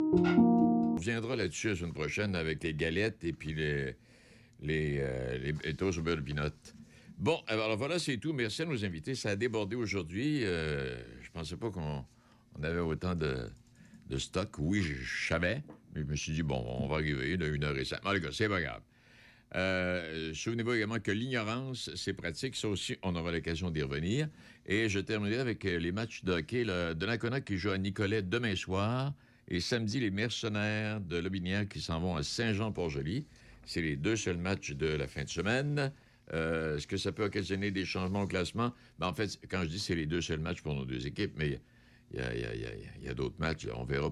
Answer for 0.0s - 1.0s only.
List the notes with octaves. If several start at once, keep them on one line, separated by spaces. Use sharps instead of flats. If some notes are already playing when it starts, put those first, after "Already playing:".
Already playing: D#4
F3
A#3
D#4